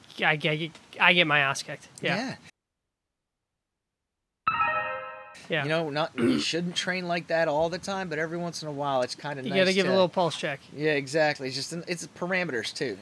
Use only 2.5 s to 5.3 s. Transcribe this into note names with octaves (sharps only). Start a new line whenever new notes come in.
E6
A#5
G#5
D#5
C5